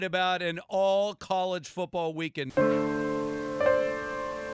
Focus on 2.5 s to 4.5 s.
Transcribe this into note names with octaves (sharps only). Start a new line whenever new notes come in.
D3 A3 C5
D5
C5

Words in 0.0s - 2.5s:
about an all college football weekend